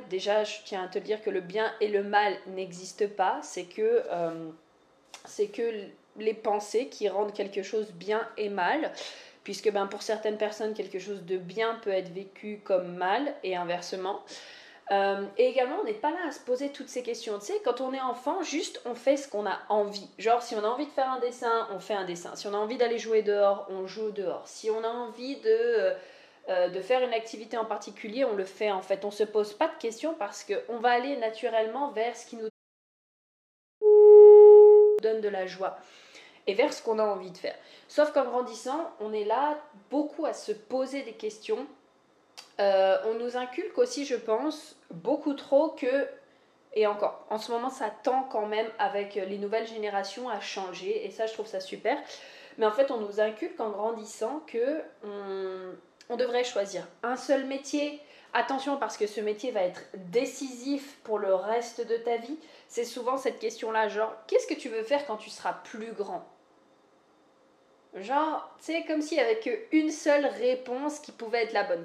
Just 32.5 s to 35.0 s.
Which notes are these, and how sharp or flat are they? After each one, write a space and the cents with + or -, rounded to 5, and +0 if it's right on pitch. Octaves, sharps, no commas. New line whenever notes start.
G#4 +15